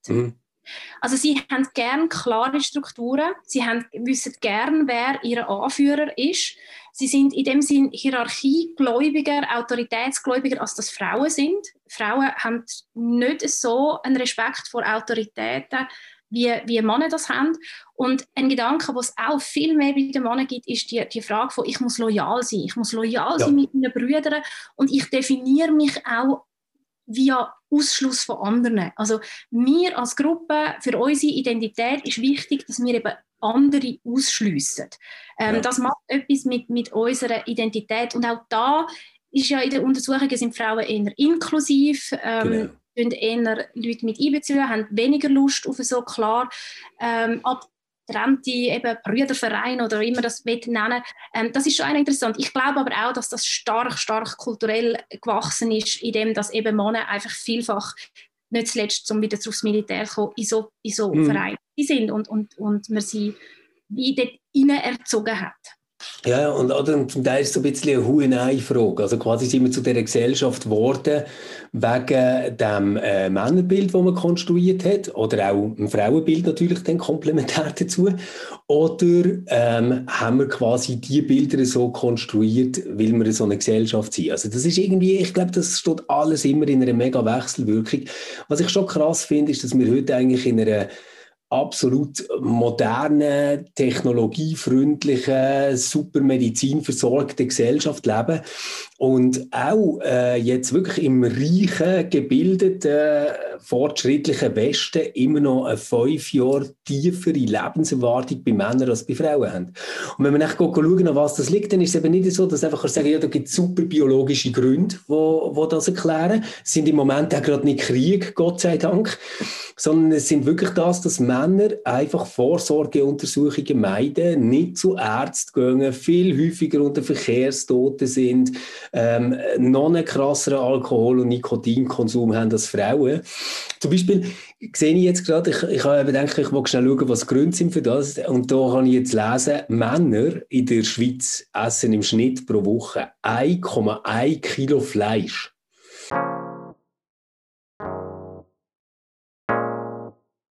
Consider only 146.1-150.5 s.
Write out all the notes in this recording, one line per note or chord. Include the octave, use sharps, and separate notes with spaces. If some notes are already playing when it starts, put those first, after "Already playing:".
C#3 F3 A#3 C#4
F#2 D#3 G#3
A#2 G#3 C#4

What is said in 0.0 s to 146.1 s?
Mhm. Also sie haben gern klare Strukturen, sie haben, wissen gern, wer ihr Anführer ist. Sie sind in dem Sinn hierarchiegläubiger, autoritätsgläubiger, als das Frauen sind. Frauen haben nicht so einen Respekt vor Autoritäten, wie, wie Männer das haben. Und ein Gedanke, was es auch viel mehr bei den Männern gibt, ist die, die Frage von, ich muss loyal sein. Ich muss loyal ja. sein mit meinen Brüdern und ich definiere mich auch via Ausschluss von anderen. Also wir als Gruppe, für unsere Identität ist wichtig, dass wir eben andere ausschliessen. Ähm, ja. Das macht etwas mit, mit unserer Identität. Und auch da ist ja in den Untersuchungen sind Frauen eher inklusiv. Ähm, genau eher Leute mit einbeziehen, haben weniger Lust auf so klar ähm, abgetrennte eben Brüderverein oder wie man das nennen ähm, Das ist schon interessant. Ich glaube aber auch, dass das stark, stark kulturell gewachsen ist, indem dass eben Männer einfach vielfach nicht zuletzt, um wieder aufs Militär zu kommen, in so, in so mhm. Vereinen sind und, und, und man sie wie dort erzogen hat. Ja, und oder, zum Teil ist es so ein bisschen eine Hu-Nein-Frage. Also quasi sind wir zu dieser Gesellschaft geworden wegen dem äh, Männerbild, das man konstruiert hat, oder auch ein Frauenbild natürlich dann komplementär dazu. Oder ähm, haben wir quasi die Bilder so konstruiert, weil wir so eine Gesellschaft sind. Also das ist irgendwie, ich glaube, das steht alles immer in einer mega Wechselwirkung. Was ich schon krass finde, ist, dass wir heute eigentlich in einer absolut modernen, technologiefreundlichen, super medizinversorgten Gesellschaft leben und auch äh, jetzt wirklich im reichen, gebildeten, fortschrittlichen Westen immer noch eine fünf Jahre tiefere Lebenserwartung bei Männern als bei Frauen haben. Und wenn man echt schauen, was das liegt, dann ist es eben nicht so, dass einfach sagen, ja, da gibt es super biologische Gründe, wo, wo das erklären. Es sind im Moment auch gerade nicht Krieg, Gott sei Dank, sondern es sind wirklich das, dass Männer einfach Vorsorgeuntersuchungen meiden, nicht zu Ärzten gehen, viel häufiger unter Verkehrstoten sind, ähm, noch einen krasseren Alkohol- und Nikotinkonsum haben als Frauen. Zum Beispiel sehe ich jetzt gerade, ich, ich habe gedacht, ich will schnell schauen, was die Gründe sind für das. Und da kann ich jetzt lesen, Männer in der Schweiz essen im Schnitt pro Woche 1,1 Kilo Fleisch.